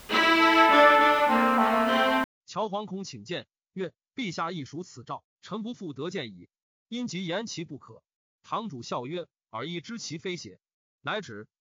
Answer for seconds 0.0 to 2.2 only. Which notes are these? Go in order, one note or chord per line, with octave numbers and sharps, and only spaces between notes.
E4
A4
D4
D4
A#3 C4
A3 A#3
C4